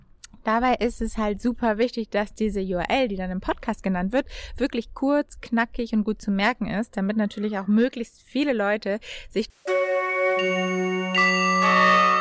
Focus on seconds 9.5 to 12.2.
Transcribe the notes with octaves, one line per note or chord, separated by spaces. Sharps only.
F#4 C#5
F#3 F7
D6 B6 F7
F#4 A4 D#5 C#6